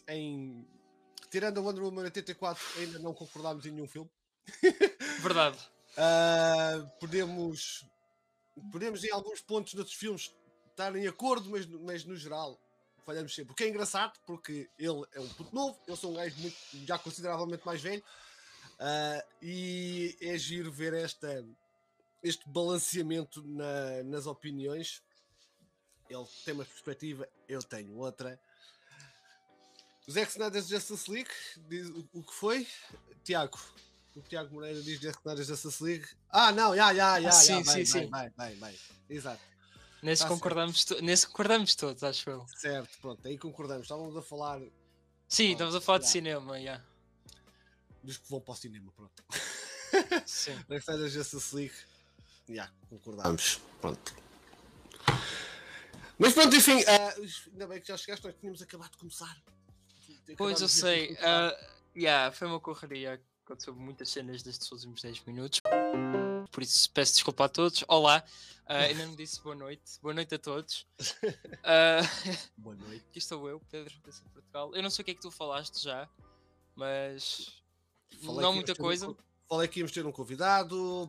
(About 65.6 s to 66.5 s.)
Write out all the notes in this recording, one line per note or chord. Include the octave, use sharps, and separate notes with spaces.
D#5
D#4 C5 F5
C3
G3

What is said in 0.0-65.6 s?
em. Tirando a Wonder Woman 84, ainda não concordámos em nenhum filme. Verdade. uh, podemos, podemos, em alguns pontos de outros filmes, estar em acordo, mas, mas no geral falhamos sempre. O que é engraçado, porque ele é um puto novo, eu sou um gajo muito, já consideravelmente mais velho, uh, e é giro ver esta, este balanceamento na, nas opiniões. Ele tem uma perspectiva, eu tenho outra. O Zack Snyder's Justice League diz o, que foi? Tiago. O Tiago Moreira diz Zack Snyder's Justice League. Ah, não, já, já, já. Sim, sim, sim. Bem, bem, bem. Exato. Nesse, tá concordamos. Nesse concordamos todos, acho eu. Certo, pronto, aí concordamos. Estávamos a falar. Sim, estamos a falar de cinema, já. Yeah. Diz que vão para o cinema, pronto. Sim. Na da Justice League, já, yeah, concordamos. Pronto. Mas pronto, enfim, uh, ainda bem que já chegaste, nós tínhamos acabado de começar. Pois eu sei, uh, yeah, foi uma correria aconteceu muitas cenas destes últimos 10 minutos,